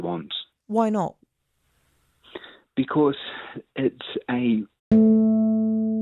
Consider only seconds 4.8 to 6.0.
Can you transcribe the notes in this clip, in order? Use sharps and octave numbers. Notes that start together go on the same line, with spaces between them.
A3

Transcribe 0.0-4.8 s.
wants. Why not? Because it's a